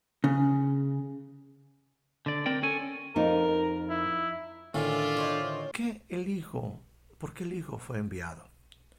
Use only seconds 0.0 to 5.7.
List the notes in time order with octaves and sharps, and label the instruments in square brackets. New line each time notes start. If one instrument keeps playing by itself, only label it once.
[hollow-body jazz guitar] C#3
[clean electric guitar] D3 D5
C4 A#4 D5 G5
C#4 A4 G#5
[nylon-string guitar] F2 D#4 [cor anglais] A#4
[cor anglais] E4
[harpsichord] A2 D#3 C#4 [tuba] D3 [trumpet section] F4 D5 E5
[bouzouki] D#4 C5 C#5